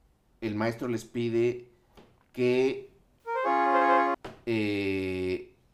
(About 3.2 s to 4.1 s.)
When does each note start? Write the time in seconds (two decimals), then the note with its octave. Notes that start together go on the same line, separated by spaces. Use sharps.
3.26 A#4
3.35 C5
3.44 C#4 F4 G#4 C#5
3.73 C5
3.81 C#5
3.89 C5
3.97 C#5